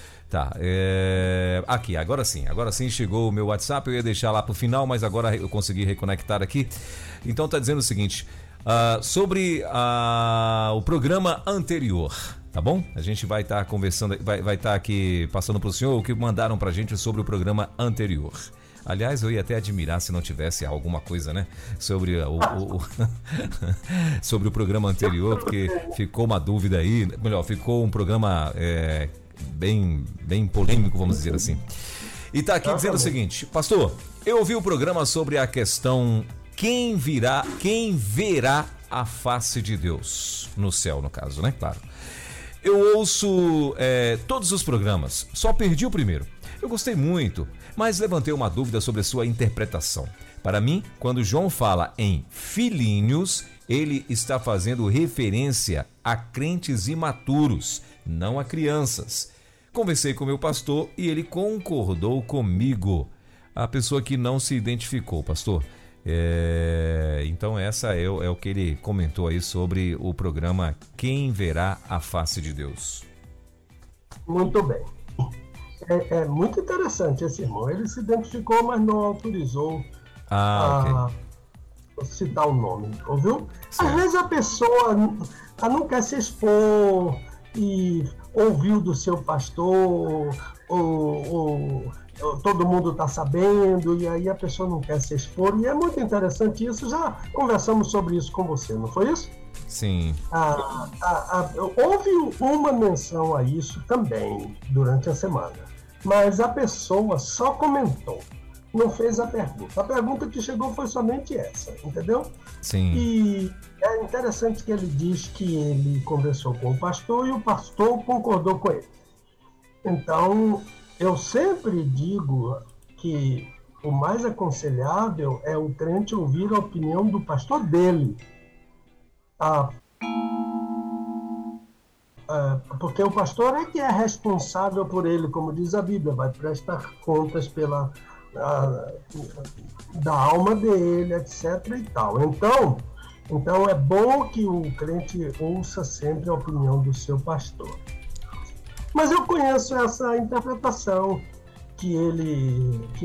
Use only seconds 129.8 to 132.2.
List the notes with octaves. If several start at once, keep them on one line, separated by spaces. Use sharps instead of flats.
A3 A#3 E4 F5 G#5 B5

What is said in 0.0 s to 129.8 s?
Tá, é... aqui, agora sim, agora sim chegou o meu WhatsApp, eu ia deixar lá pro final, mas agora eu consegui reconectar aqui. Então tá dizendo o seguinte, uh, sobre uh, o programa anterior, tá bom? A gente vai estar tá conversando, vai estar tá aqui passando pro senhor o que mandaram pra gente sobre o programa anterior. Aliás, eu ia até admirar se não tivesse alguma coisa, né? Sobre o, o, o sobre o programa anterior, porque ficou uma dúvida aí. Melhor, ficou um programa é, bem, bem polêmico, vamos dizer assim. E tá aqui dizendo tá o seguinte, pastor, eu ouvi o programa sobre a questão quem virá, quem verá a face de Deus no céu, no caso, né? Claro. Eu ouço é, todos os programas, só perdi o primeiro. Eu gostei muito, mas levantei uma dúvida sobre a sua interpretação. Para mim, quando João fala em filhinhos, ele está fazendo referência a crentes imaturos, não a crianças. Conversei com meu pastor e ele concordou comigo. A pessoa que não se identificou, pastor. É, então essa é, é, o que ele comentou aí sobre o programa Quem Verá a Face de Deus. Muito bem. É, é muito interessante esse irmão. Ele se identificou, mas não autorizou ah, a, citar o nome, ouviu? Às vezes a pessoa não quer se expor e ouviu do seu pastor ou, ou todo mundo está sabendo e aí a pessoa não quer se expor. E é muito interessante isso. Já conversamos sobre isso com você, não foi isso? Sim. Ah, ah, ah, houve uma menção a isso também durante a semana, mas a pessoa só comentou, não fez a pergunta. A pergunta que chegou foi somente essa, entendeu? Sim. E é interessante que ele diz que ele conversou com o pastor e o pastor concordou com ele. Então, eu sempre digo que o mais aconselhável é o crente ouvir a opinião do pastor dele. Ah,